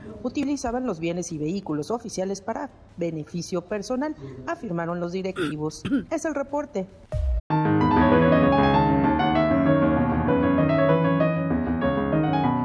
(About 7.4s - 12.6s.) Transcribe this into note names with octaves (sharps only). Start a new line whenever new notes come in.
D#3 A5
G#2
E2 B5
A5
E2 C#5
E3 B4
C#5
F#2 D#5
C#2 C#5
G#5
C#2
G#5
D#3 A5
F#2
D#2 A5
D#2 F#5
D#3 E5
F#2
D#3 C#5
D#2
B2
E2
F#2 B4
F#2 C#5
D#3 D#5
E5
F#2 C#5
E3 B4
F#2 C#5
E3 D#5
F#2
E2
E2
C#2 C#5
C#2
D#3 D#5
F#2 F#5
G#5
B2 B5